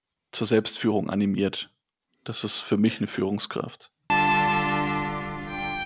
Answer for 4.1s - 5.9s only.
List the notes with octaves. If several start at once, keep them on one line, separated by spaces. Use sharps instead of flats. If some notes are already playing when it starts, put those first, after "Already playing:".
Already playing: D3 G3 D4 F4 A5
G5